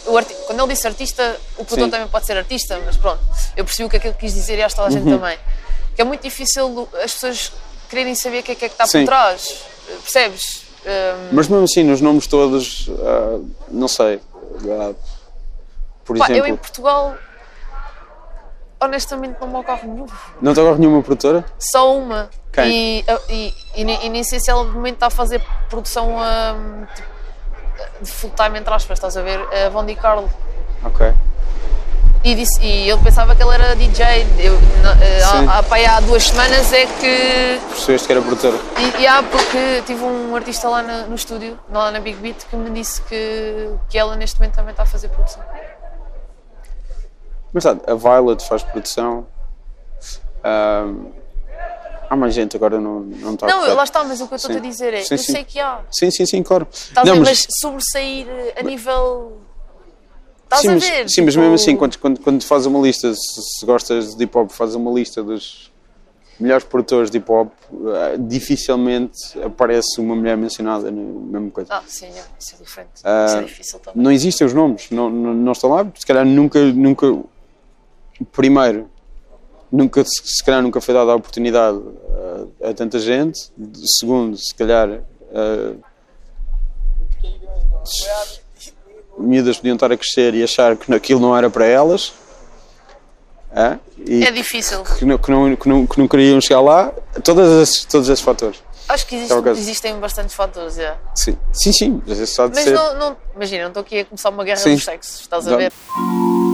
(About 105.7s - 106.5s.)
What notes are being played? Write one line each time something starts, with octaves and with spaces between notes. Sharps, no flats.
C6
F#3 A#3 C#4 F4 B5
A5
A#5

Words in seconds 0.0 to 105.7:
o arti- Quando ele disse artista, o produtor Sim. também pode ser artista, mas pronto. Eu percebi o que aquilo quis dizer e acho que toda a gente Uhum. também. Que é muito difícil as pessoas quererem saber o que é que, é que está Sim. por trás. Percebes? Hum, Mas mesmo assim, nos nomes todos, ah, não sei. ah, por pá, eu exemplo, em Portugal. Honestamente, não me ocorre nenhum. não te ocorre nenhuma produtora? Só uma. Quem? E, e, e, nem- e nem sei se ela de momento está a fazer produção hum, tipo, de full time, entre aspas, estás a ver? A Von Di Carlo. Ok. E, disse, e ele pensava que ele era DJ. Eu, na- eh, há, há, duas semanas é que. Percebeste que era produtora? E, e há porque tive um artista lá na- no estúdio, lá na Big Beat, que me disse que, que ela neste momento também está a fazer produção. Mas sabe, a Violet faz produção. Ahm, há mais gente agora, não, não está não, lá está, mas o que eu estou a dizer é: Sim, eu sim. sei que há. Sim, sim, sim, claro. Estás não, mas, mas sobressair eh, a nível. Estás sim, a mas, ver? sim, mas tipo, mesmo assim, quando, quando, quando fazes uma lista, se, se gostas de hip hop, fazes uma lista dos melhores produtores de hip hop, ah, dificilmente aparece uma mulher mencionada na mesma coisa. Ah, sim, é, isso é diferente. Ah, isso é difícil também. não existem os nomes, não, não, não estão lá, se calhar nunca, nunca, primeiro, nunca, se calhar nunca foi dada a oportunidade a, a tanta gente, segundo, se calhar s- miúdas podiam estar a crescer e achar que aquilo não era para elas, e É difícil. que, não, que, não, que, não, que não queriam chegar lá, todas esses, todos esses fatores. Acho que existe- É existem bastantes fatores, é. Sim, sim, sim mas esse só de Mas ser. não, não, imagina, não estou aqui a começar uma guerra Sim. dos sexos, estás a ver?